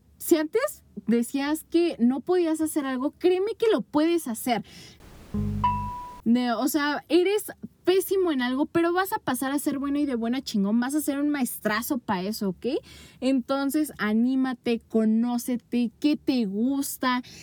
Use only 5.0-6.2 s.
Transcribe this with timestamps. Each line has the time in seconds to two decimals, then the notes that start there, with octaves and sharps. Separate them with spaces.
5.34 G1 G#3
5.64 B5